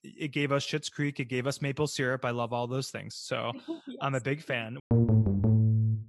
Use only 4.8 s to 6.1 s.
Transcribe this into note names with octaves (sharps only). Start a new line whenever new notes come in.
A#2
A2
G2
A2